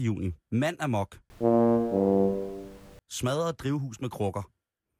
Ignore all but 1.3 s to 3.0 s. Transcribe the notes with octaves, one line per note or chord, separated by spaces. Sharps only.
A#2
G2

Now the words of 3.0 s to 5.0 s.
Smadret drivhus med krukker.